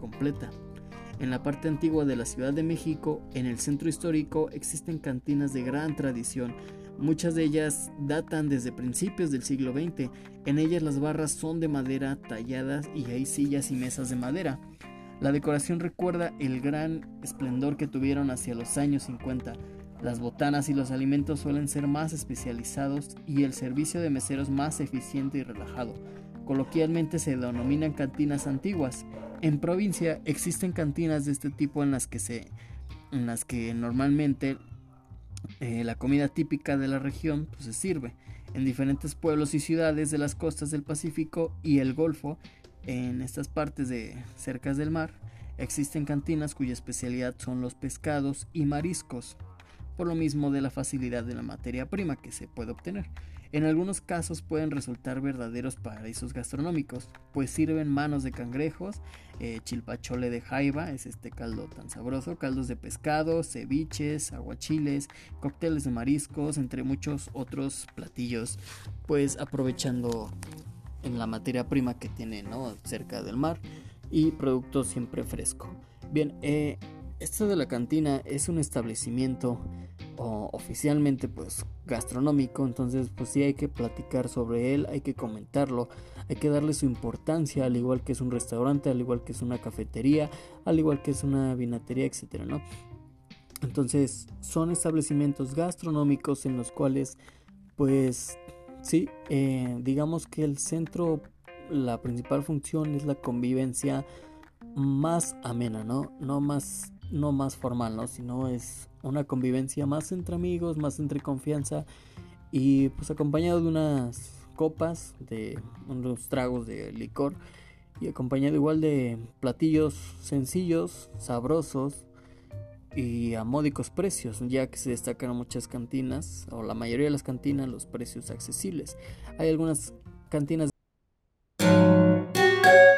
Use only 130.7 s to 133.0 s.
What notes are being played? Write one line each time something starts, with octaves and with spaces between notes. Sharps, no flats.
G#2 F3 F#3
F#4 G4
C#5 F#5 G#6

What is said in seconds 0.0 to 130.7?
completa. En la parte antigua de la Ciudad de México, en el centro histórico, existen cantinas de gran tradición Muchas de ellas datan desde principios del siglo XX. En ellas las barras son de madera talladas y hay sillas y mesas de madera. La decoración recuerda el gran esplendor que tuvieron hacia los años 50. Las botanas y los alimentos suelen ser más especializados y el servicio de meseros más eficiente y relajado. Coloquialmente se denominan cantinas antiguas. En provincia existen cantinas de este tipo en las que se en las que normalmente eh, la comida típica de la región pues, se sirve en diferentes pueblos y ciudades de las costas del Pacífico y el Golfo, en estas partes de cercas del mar, existen cantinas cuya especialidad son los pescados y mariscos, por lo mismo de la facilidad de la materia prima que se puede obtener. En algunos casos pueden resultar verdaderos paraísos gastronómicos, pues sirven manos de cangrejos, eh, chilpachole de jaiba, es este caldo tan sabroso, caldos de pescado, ceviches, aguachiles, cócteles de mariscos, entre muchos otros platillos, pues aprovechando en la materia prima que tiene ¿no? cerca del mar y producto siempre fresco. Bien, eh, esto de la cantina es un establecimiento oficialmente pues gastronómico, entonces pues sí hay que platicar sobre él, hay que comentarlo, hay que darle su importancia, al igual que es un restaurante, al igual que es una cafetería, al igual que es una vinatería, etcétera, ¿no? Entonces son establecimientos gastronómicos en los cuales pues sí, eh, digamos que el centro, la principal función es la convivencia más amena, ¿no? No más, no más formal, ¿no? Sino es una convivencia más entre amigos, más entre confianza y pues acompañado de unas copas, de unos tragos de licor y acompañado igual de platillos sencillos, sabrosos y a módicos precios, ya que se destacan muchas cantinas o la mayoría de las cantinas los precios accesibles. Hay algunas cantinas